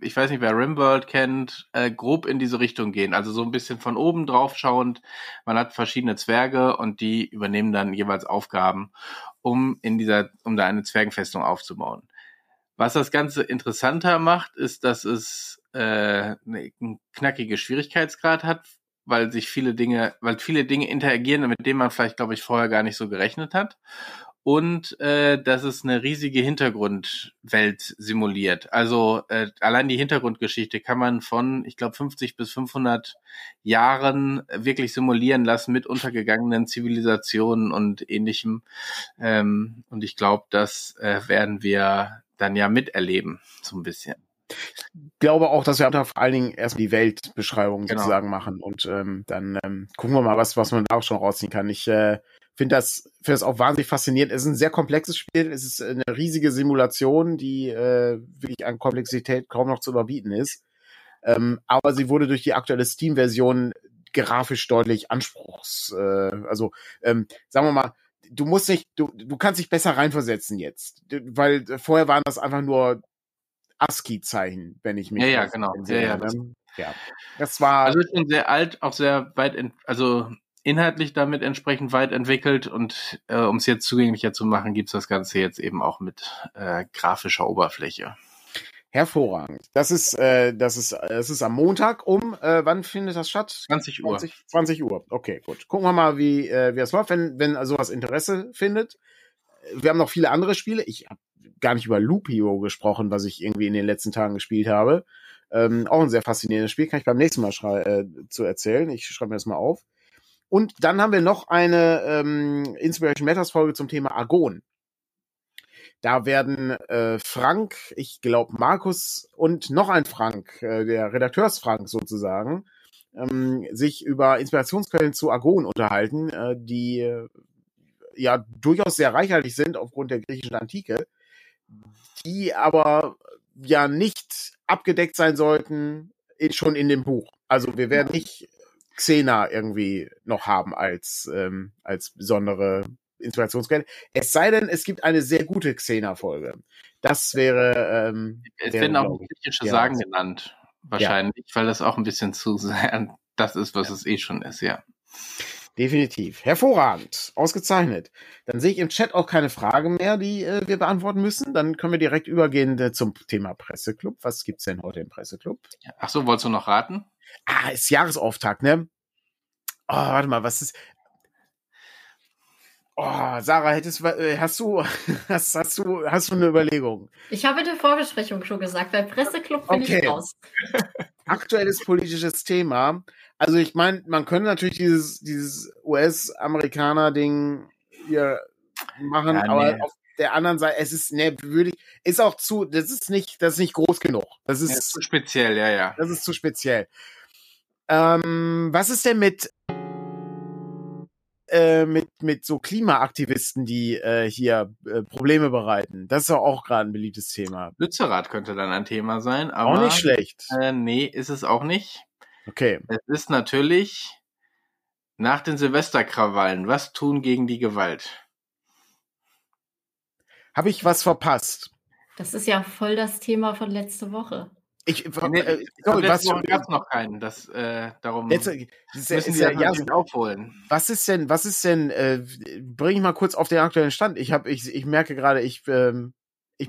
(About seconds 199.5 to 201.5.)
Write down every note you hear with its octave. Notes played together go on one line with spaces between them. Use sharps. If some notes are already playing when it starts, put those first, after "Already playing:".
D3 F3 C#4 F#4 G#4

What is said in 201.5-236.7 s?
äh, mit, mit so Klimaaktivisten, die äh, hier äh, Probleme bereiten? Das ist doch auch gerade ein beliebtes Thema. Lützerath könnte dann ein Thema sein, aber. Auch nicht schlecht. Äh, nee, ist es auch nicht. Okay. Es ist natürlich nach den Silvesterkrawallen. Was tun gegen die Gewalt? Habe ich was verpasst? Das ist ja voll das Thema von letzte Woche. Ich, nee, äh, sorry, was gab noch keinen, das äh, darum jetzt, äh, ist, müssen ist ja, ja aufholen. Was ist denn, was ist denn? Äh, bring ich mal kurz auf den aktuellen Stand. Ich habe, ich, ich merke gerade, ich, ähm, ich